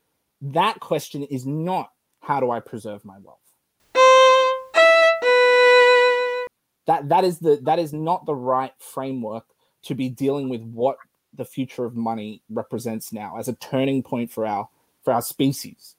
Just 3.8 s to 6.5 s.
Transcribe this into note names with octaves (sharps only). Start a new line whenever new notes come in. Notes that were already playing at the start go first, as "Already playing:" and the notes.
C5
E5
B4